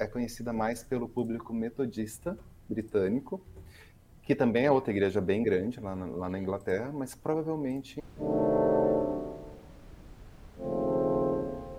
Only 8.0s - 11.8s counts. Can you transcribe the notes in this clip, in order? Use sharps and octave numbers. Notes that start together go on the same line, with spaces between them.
C3 D#3 F#3 A3 D4
D#2 C#3 F3 A3 C4